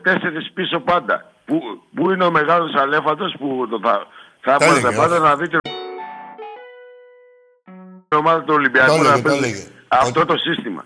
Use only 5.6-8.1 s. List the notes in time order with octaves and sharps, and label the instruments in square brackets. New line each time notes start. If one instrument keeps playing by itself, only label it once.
[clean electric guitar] F#4 A4 A#4 [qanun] F#5
[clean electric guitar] E2 G3 A5
A4 G#5
B4
F#3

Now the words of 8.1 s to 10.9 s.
ομάδα του Ολυμπιακού Το έλεγε, να το παίζει έλεγε. αυτό το σύστημα.